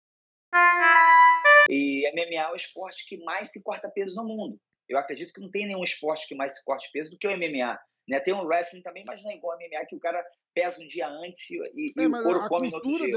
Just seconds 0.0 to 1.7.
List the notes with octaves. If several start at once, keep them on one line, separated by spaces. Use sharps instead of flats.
F4
E4
B5
D5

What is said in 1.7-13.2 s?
E MMA é o esporte que mais se corta peso no mundo. Eu acredito que não tem nenhum esporte que mais se corte peso do que o MMA. Né? Tem um wrestling também, mas não é igual ao MMA, que o cara pesa um dia antes e, e É, o couro a come no outro cultura dia.